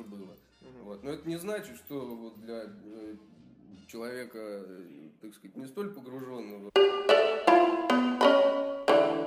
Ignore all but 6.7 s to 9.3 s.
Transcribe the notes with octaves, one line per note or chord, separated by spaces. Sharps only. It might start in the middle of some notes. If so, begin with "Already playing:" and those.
G4
A4 D5 E5
E4 F4
B3
C#4 D#5 B5
D3 E3